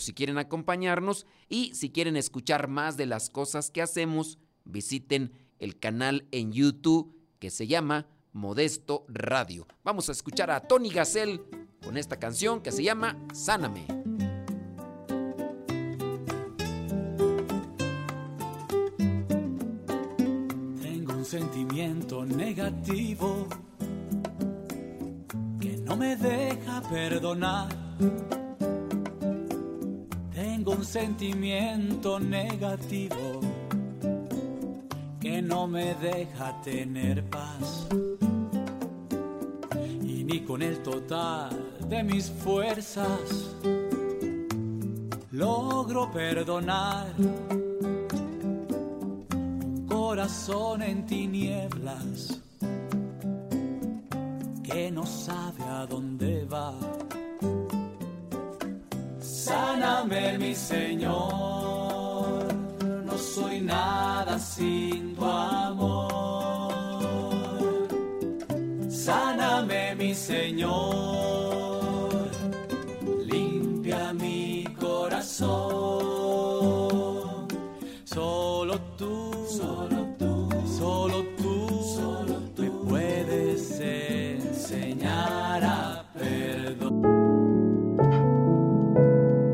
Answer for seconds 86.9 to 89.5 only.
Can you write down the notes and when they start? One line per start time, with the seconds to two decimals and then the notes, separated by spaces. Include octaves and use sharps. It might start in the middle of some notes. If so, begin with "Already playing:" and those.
Already playing: A2 F#3 A3 D4
87.03 A2 G#4
87.27 D4
87.52 F#3
87.75 A3
87.99 C#3 A4
88.23 B3
88.47 E3
88.71 G#3
88.96 C#3 B4
89.20 B3